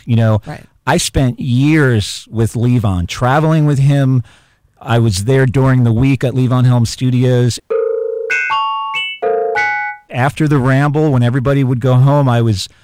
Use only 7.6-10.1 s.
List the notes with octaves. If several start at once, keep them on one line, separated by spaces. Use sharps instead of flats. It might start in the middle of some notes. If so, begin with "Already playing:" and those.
A4 A#4 C5
F#6 G6 C7 C#7 D#7 E7
A5 C#6 F7
C#7 E7 F#7
A4 A#4 C5 F5
G#5 F#6 B6 C#7